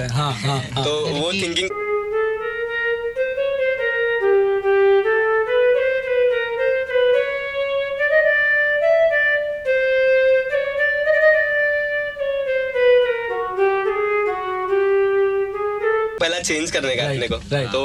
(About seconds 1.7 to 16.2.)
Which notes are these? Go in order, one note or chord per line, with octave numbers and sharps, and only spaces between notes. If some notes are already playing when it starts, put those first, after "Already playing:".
Already playing: G#4
A4
A#4
A#4
C5
C#5
C5
A#4
G4
G4
A4
B4
C#5
C5
C5
B4
A#4
C5
C5
B4
C#5
D5
D#5
D5
E5
D5
C5
D5
C#5
D5
D#5
D5
D#5
D5
D5
C#5
C5
B4
B4
A#4
F#4
G4
A4
G#4
F#4
G4
G#4
A#4
A4